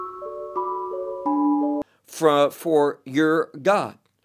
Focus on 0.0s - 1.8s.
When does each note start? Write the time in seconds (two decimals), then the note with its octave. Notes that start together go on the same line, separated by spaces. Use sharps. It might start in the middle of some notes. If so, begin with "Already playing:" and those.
Already playing: F#4 C#6 E6
0.22 A4 D5
0.56 F#4 B5 D6
0.91 A4 C#5
1.25 D4 G#5 B5
1.61 A4 D5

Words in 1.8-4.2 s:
for, for your God.